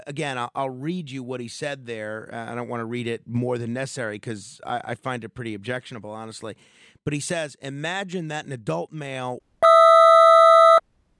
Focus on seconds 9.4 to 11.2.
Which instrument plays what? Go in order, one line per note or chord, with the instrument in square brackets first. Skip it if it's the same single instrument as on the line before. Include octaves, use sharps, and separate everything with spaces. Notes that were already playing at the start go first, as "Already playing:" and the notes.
[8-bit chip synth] E5 D#6 E6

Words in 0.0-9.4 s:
again, I'll, I'll, read you what he said there. Uh, I don't want to read it more than necessary because I, I find it pretty objectionable, honestly. But he says, Imagine that an adult male